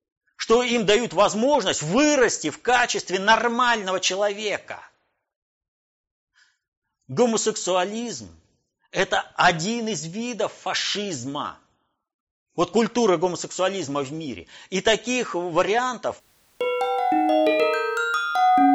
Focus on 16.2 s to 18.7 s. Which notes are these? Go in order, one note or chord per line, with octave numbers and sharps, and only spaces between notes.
B4
G5
F#5
D#4
D#5
A4
A#4
G6
F6
D#6
F#5
C#4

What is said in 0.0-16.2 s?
что им дают возможность вырасти в качестве нормального человека. Гомосексуализм– это один из видов фашизма– вот культура гомосексуализма в мире. И таких вариантов